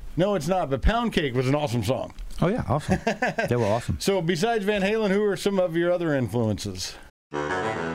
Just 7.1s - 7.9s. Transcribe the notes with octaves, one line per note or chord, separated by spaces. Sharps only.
D2
F#2
A2
E2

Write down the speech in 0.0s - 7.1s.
No, it's not. But Pound Cake was an awesome song. Oh yeah, awesome. they were awesome. So, besides Van Halen, who are some of your other influences?